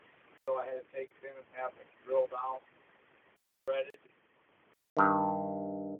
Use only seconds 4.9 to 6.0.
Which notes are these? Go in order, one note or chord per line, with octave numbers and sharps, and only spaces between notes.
G2 D#3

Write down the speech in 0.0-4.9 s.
so I had to take it in and have it drilled out, threaded,